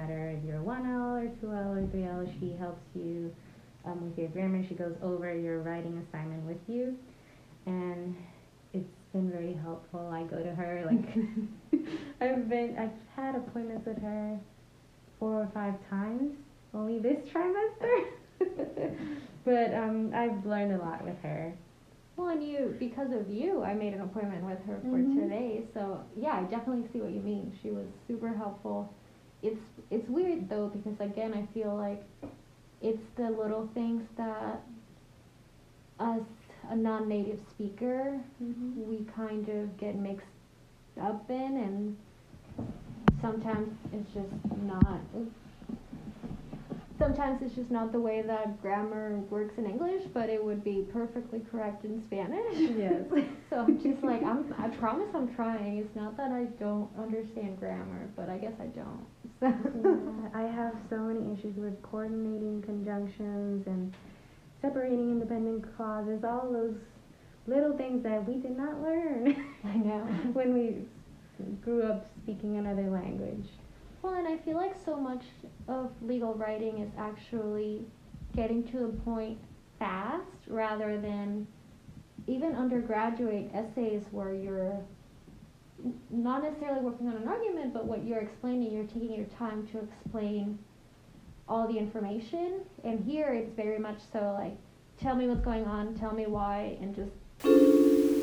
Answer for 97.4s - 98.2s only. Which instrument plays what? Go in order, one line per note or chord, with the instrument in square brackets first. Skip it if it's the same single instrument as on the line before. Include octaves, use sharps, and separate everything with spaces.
[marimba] C#4 D4 F4 G#4 A4 C5